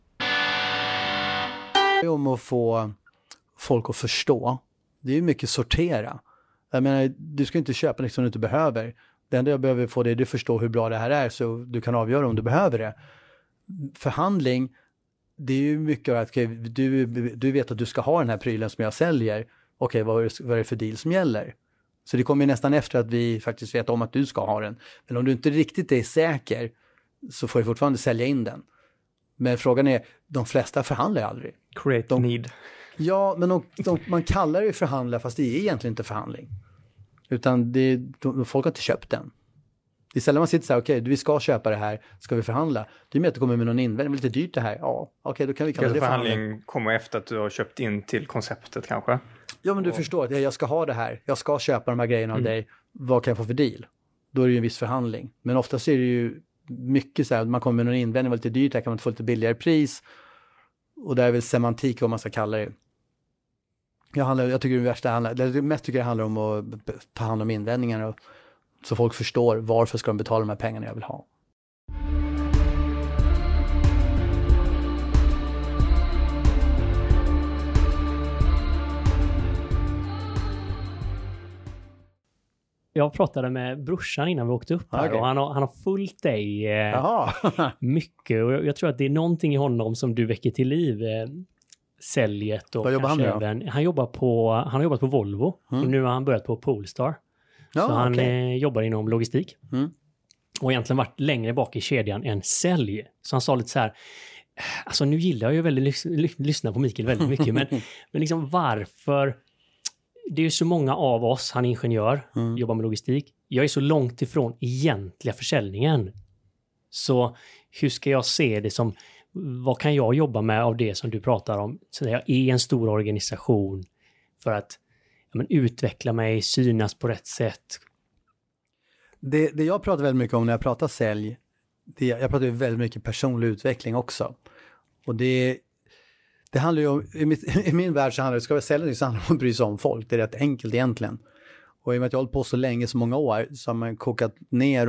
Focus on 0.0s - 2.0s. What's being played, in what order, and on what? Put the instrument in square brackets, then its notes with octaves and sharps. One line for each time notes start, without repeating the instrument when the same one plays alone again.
[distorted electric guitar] B3 D4
[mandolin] G4